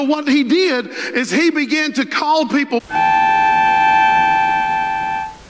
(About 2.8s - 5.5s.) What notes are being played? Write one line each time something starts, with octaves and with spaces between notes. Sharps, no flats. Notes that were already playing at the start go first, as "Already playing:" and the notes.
G5 A5